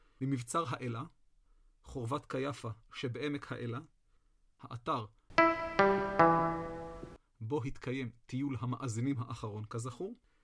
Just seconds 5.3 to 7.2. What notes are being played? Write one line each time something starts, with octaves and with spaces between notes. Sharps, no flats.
E4
G3
E3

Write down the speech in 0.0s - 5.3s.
ממבצר האלה, חורבת קייפה שבעמק האלה, האתר